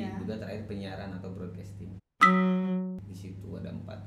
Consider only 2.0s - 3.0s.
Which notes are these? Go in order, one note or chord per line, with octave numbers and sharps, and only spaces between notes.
F#3 D#6 E6 B6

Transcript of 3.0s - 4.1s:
Di situ ada empat.